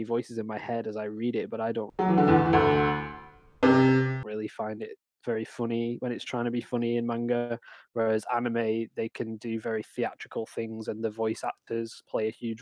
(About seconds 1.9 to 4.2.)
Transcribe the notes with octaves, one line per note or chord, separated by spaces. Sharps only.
F#3
E3
D3
E2 E3
E3
D2 D3
C3